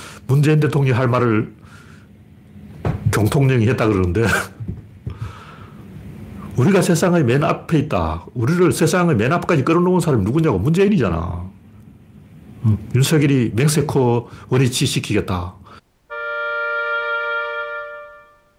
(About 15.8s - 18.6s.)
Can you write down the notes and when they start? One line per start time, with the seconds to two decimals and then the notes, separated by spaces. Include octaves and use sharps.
16.11 A#4 D5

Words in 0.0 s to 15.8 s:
문재인 대통령이 할 말을 경통령이 했다 그러는데 우리가 세상의 맨 앞에 있다. 우리를 세상의 맨 앞까지 끌어놓은 사람이 누구냐고 문재인이잖아. 윤석열이 맹세코 원위치 시키겠다.